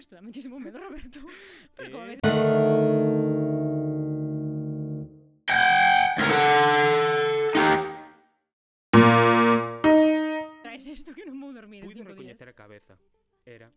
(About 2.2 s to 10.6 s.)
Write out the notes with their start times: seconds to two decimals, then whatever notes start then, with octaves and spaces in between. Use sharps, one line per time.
2.23 D2 D#3 A3 F#5
5.50 F#5 G5
6.19 D2 A#4
6.31 A4 F#5
7.55 D#4 G4
8.94 A#2
9.84 D#4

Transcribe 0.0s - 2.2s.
isto dá muchísimo medo, Roberto. Pero eh, como me eh,